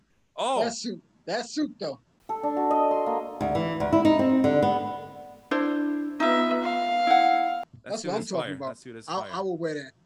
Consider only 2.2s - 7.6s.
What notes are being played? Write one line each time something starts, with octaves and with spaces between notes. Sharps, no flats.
A4
D4
F#4
D#5
C6
A#3
D2
E3
D2
E4
D#4
C4
D3
B3
D4 E4 C5
B3 D#4 F4 E5
F5
E4 F#5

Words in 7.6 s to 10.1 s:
that That's suit what I'm is talking fire. about. That suit is I, fire. I will wear that.